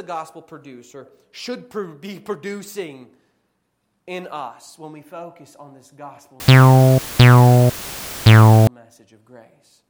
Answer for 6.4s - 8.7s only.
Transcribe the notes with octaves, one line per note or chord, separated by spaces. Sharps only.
C3
B2
A2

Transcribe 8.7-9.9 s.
message of grace?